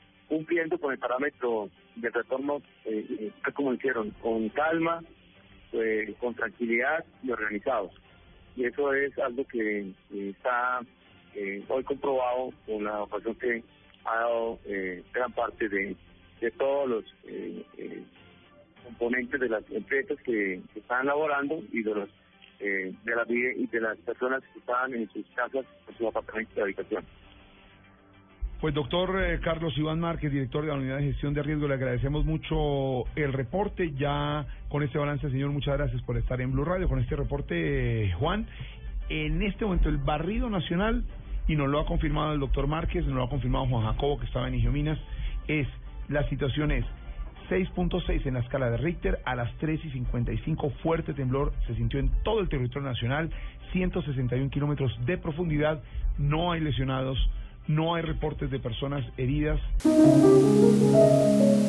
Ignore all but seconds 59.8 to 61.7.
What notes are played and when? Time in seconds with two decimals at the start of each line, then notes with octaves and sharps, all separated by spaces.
59.84 B3 D#4
59.98 D#4
60.04 C#3 E4
60.23 C#3 G4
60.42 G#3 G#4
60.55 G#4
60.62 B3 A#4
60.81 C#3 G#4
60.93 E5
61.00 C#3 D#5
61.20 G#3 D#5
61.40 B3 C#5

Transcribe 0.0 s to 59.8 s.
cumpliendo con el parámetro de retorno eh, eh, como hicieron, con calma, eh, con tranquilidad y organizados. Y eso es algo que está hoy comprobado con la ocasión que ha dado gran parte de, de todos los eh, eh, componentes de las empresas que, están laborando y de los eh, de vi- y de las personas que estaban en sus casas, en sus apartamentos de habitación. Pues doctor eh, Carlos Iván Márquez, director de la Unidad de Gestión de Riesgo, le agradecemos mucho el reporte. Ya con este balance, señor, muchas gracias por estar en Blue Radio. Con este reporte, eh, Juan, en este momento el barrido nacional, y nos lo ha confirmado el doctor Márquez, nos lo ha confirmado Juan Jacobo, que estaba en Igiominas, es, la situación es 6.6 en la escala de Richter, a las 3 y 55 fuerte temblor se sintió en todo el territorio nacional, 161 kilómetros de profundidad, no hay lesionados, no hay reportes de personas heridas,